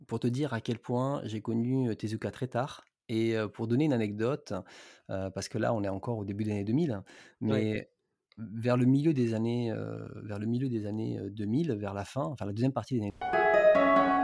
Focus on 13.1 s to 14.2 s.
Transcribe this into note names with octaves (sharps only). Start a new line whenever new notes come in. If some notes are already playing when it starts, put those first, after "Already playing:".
F#5
G#4 E5
D#5
C#4 E5
C#4 F#5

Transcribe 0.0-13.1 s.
Pour te dire à quel point j'ai connu Tezuka très tard. Et pour donner une anecdote, parce que là, on est encore au début des années 2000, mais vers le milieu des années, vers le milieu des années 2000, vers la fin, enfin la deuxième partie des années